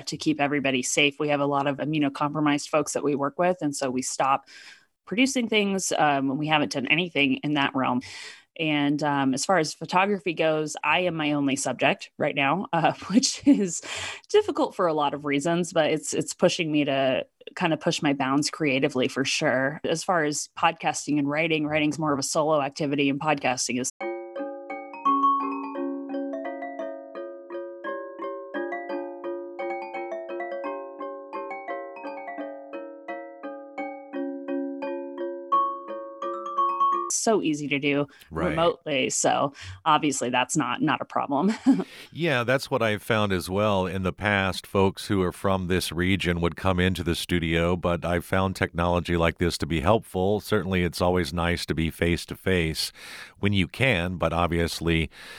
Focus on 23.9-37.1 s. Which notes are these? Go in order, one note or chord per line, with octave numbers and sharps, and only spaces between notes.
F4 A4 C#5 G5
D4 A4 C#5
D4 A4 C#5 G5
A#5
C#4 G4 A#4 C#6
C#6
C#4 G4 A#4 A5
A#5
A5
C#4 F4 C#5
C#4 F4 C#5
E5
E4 A4 C#5 F5
F5
E4 A4 C#5 E5
F4 A4 C#5
F4 A4 C#5
E4 G4 C#5 D5
E4 G4 C#5
D4 F4 A4 C#5 D5
F5
D4 F4 A4 C#5 A5
F4 A4 C#5
F4 A4 C#5 G5
G5
A5
F4 A#4 C#5 G5
E5
F4 A#4 C#5
F5
C#5
D4 G4 C#5 A#5
D4 G4 C#5
E4 G4 A#4 C#5 A5
G5
E4 G4 A#4 C#5 F5
A#5
D4 A4 C#5 A5
G5
F5
D4 A4 C#5 E5
E4 A#4 C#5
E4 A#4 C#5 F5
D4 A4 C#5
D4 A4 C#5 G5
C#4 F4 C#5
C#4 F4 C#5
F4 C#5 A5
F4 C#5
E4 A4 C#5 C#6
E4 A4 C#5
F4 A4 C#5 D6
E6
D6
F4 A4 C#5 C#6
A#5
C#6
F4 A4 D6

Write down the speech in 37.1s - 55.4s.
so easy to do right. remotely. So obviously that's not not a problem. yeah, that's what I've found as well. In the past, folks who are from this region would come into the studio, but I've found technology like this to be helpful. Certainly it's always nice to be face to face when you can, but obviously